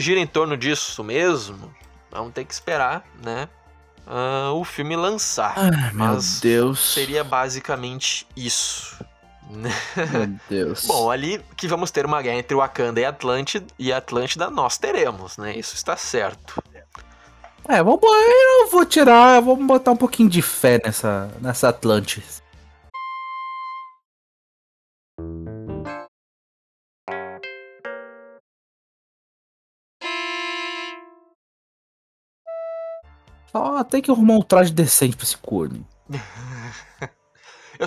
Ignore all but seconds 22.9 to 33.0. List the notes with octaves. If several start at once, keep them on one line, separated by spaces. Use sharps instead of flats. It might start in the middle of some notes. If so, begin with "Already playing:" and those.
C6
E2
A2
G#1 D#2 A2 G3
D4 F4 C5 G#5 E6 C#7
F#2 C#4 G4 F5
C5
A#3 B4 C#5 G5
E4 F4
E5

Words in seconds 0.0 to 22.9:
gira em torno disso mesmo? Vamos ter que esperar, né? Uh, o filme lançar. Ai, meu mas Deus. seria basicamente isso. Meu Deus. Bom, ali que vamos ter uma guerra entre Wakanda e Atlântida, e Atlântida nós teremos, né? Isso está certo. É, vamos, eu vou tirar, vamos botar um pouquinho de fé nessa, nessa Atlantis.